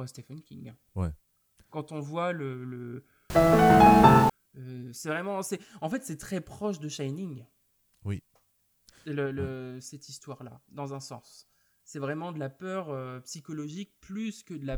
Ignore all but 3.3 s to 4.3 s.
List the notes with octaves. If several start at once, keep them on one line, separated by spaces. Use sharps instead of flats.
E3 E5
A3
F#5
C2
G#5
A3
C3 A5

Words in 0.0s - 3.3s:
euh, Stephen King. Ouais. Quand on voit le. le